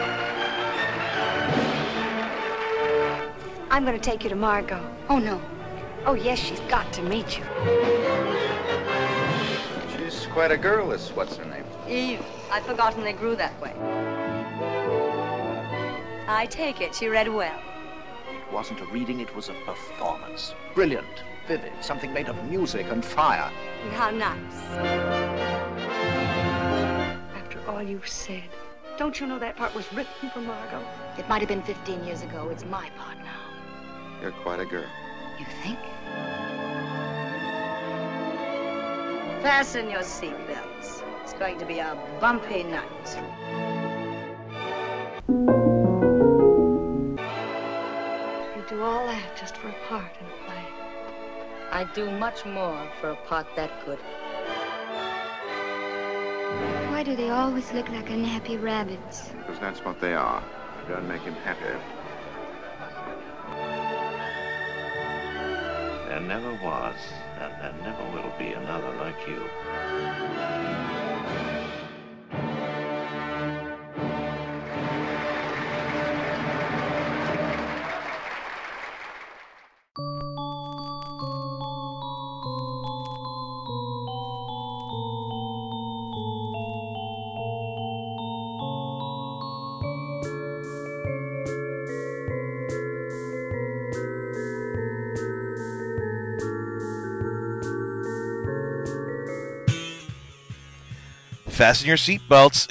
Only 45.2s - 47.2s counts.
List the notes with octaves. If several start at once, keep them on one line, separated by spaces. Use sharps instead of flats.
B3
A#2 C5
A#2
F#3
E2 B4
C#3 A#4
F3 G#4
E2
E2
C#3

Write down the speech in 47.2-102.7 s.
You do all that just for a part in a play. I'd do much more for a part that good. Why do they always look like unhappy rabbits? Because that's what they are. Go and make him happy. There never was, and there never will be another like you. Fasten your seatbelts.